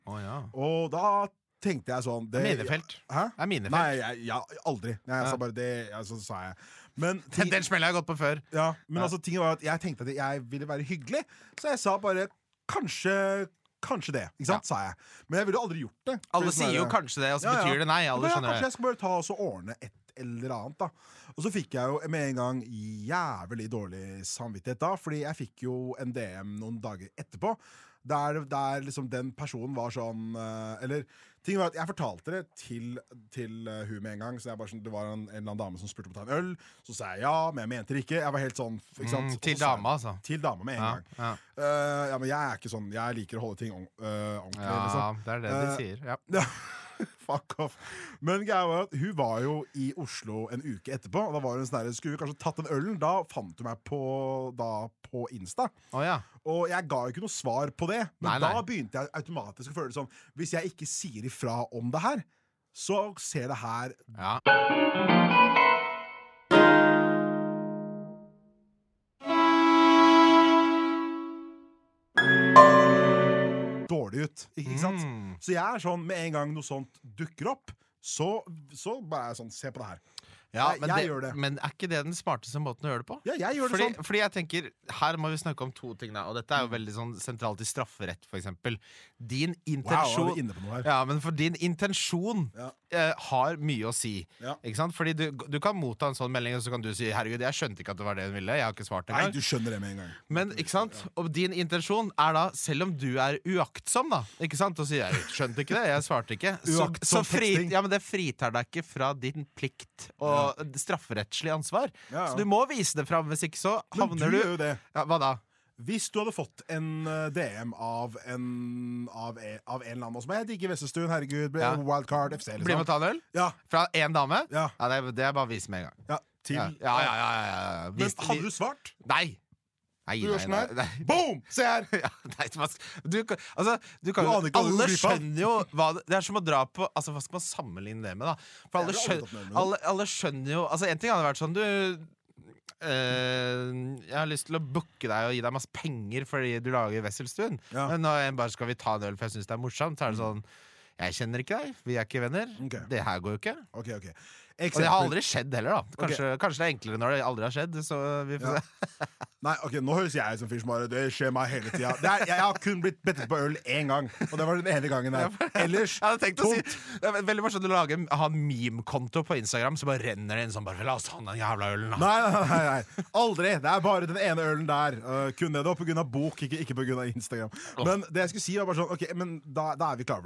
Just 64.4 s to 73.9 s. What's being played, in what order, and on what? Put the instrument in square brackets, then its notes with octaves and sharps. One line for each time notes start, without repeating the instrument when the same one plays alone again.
[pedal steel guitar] A4 C#5 G#5 F#6
D4 D#4 F#4 C#5
F#3 G3
F3 A#3 D#4 F4 G4
A#3 C#4 B4 B5
A#4 B4 E5 F#5 C6
[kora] D#3 G#3 D#4 F4
[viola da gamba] C#4 E4
[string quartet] C3 F#3 A3 [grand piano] G#6
[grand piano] D5 [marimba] C6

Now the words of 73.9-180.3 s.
dårlig ut. Ikke, ikke sant? Mm. Så jeg er sånn, med en gang noe sånt dukker opp, så, så bare er jeg sånn Se på det her. Ja, men, jeg det, gjør det. men er ikke det den smarteste måten å gjøre det på? Ja, jeg gjør det Fordi, sånn. fordi jeg tenker, Her må vi snakke om to ting. Da, og dette er jo veldig sånn sentralt i strafferett, f.eks. Din intensjon Wow, er vi inne på noe her? Ja, men for din intensjon Ja. Eh, har mye å si. Ja. Ikke sant? Fordi du, du kan motta en sånn melding, og så kan du si 'herregud, jeg skjønte ikke at det var det hun ville'. Jeg har ikke svart Nei, du skjønner det med en gang. Men ikke sant? Og din intensjon er da, selv om du er uaktsom, da Ikke sant? Og sier jeg skjønte ikke det, jeg svarte ikke. Så, så fri, ja, men det fritar deg ikke fra din plikt og strafferettslig ansvar. Ja. Så du må vise det fram, hvis ikke så Men havner du du, gjør jo det. Ja, Hva da? Hvis du hadde fått en eh, DM av en Av, en, av en eller annen som jeg digger Vestestuen, herregud, Ja. Wildcard FC, liksom. Bli med og ta en øl? Ja, Fra én dame? Ja. det, er- det er bare å vise med en gang. ja, til Ja, ja, ja, ja. Men hadde du svart? Nei! Nei, Du gjør sånn her. Boom! Se her! Ja, nei, du, altså, du kan, Du alle skjønner jo hva det, det er som å dra på altså, Hva skal man sammenligne det med, da? For alle, Jeg har aldri skjøn, tatt med det med noen. alle, alle skjønner jo Altså En ting hadde vært sånn Du eh, Jeg har lyst til å booke deg og gi deg masse penger fordi du lager Wesselstuen. Ja. Men når jeg bare skal vi ta en øl for jeg syns det er morsomt, så er det sånn Jeg kjenner ikke deg, vi er ikke venner. Okay. Det her går jo ikke. Ok, ok Og det har aldri skjedd heller, da. Kanskje, kanskje det er enklere når det aldri har skjedd. Så vi får Ja. se. Nei, ok, Nå høres jeg ut som fyr som Det skjer meg hele tida. Jeg har kun blitt bedt på øl én gang, og det var den ene gangen der. Ellers å si tomt. Det er veldig morsomt å lage ha en meme-konto på Instagram, så bare renner det inn sånn bare La oss ta den jævla ølen, da. Nei, nei, nei, nei, aldri. Det er bare den ene ølen der. Uh, kun det. Det var pga. bok, ikke, ikke pga. Instagram. Men det jeg skulle si var bare sånn Ok, men da, da er vi klare